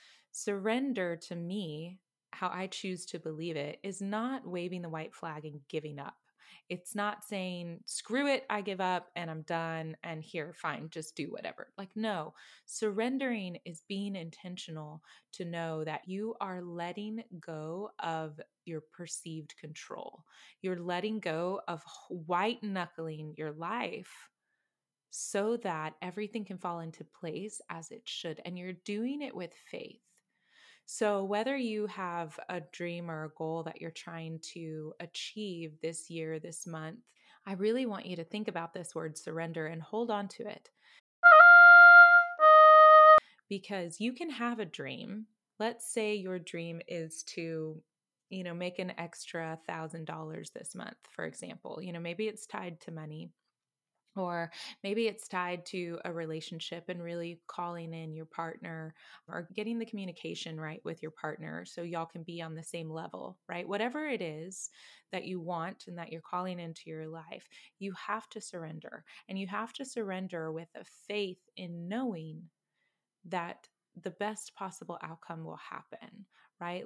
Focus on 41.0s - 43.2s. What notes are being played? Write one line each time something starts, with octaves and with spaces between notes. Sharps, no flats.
F5
D#5
F5
D#5